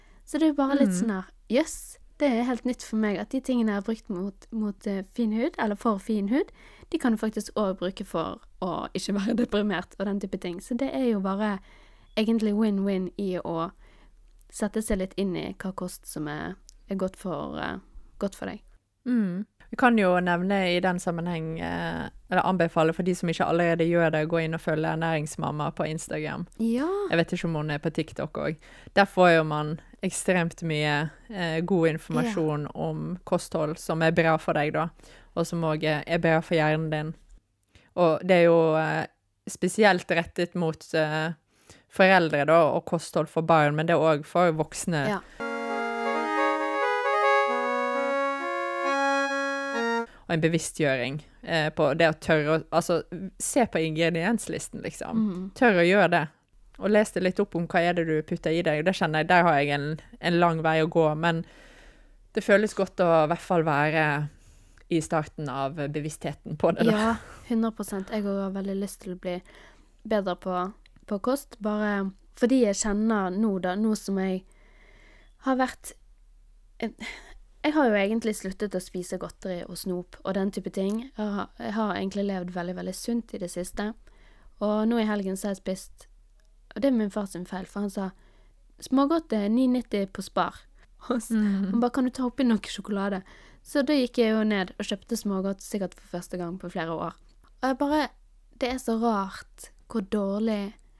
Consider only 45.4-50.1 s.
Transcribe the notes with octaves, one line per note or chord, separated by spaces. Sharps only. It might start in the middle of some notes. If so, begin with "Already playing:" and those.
Already playing: A#3 C#4 F5
G#4
C#5
D#4 D#5
C#5
G#4 C#5
B4
G#4 C#5
D#5
C#5
B3
C#4
F4
C#4 G#5
C#4
A#3 A#5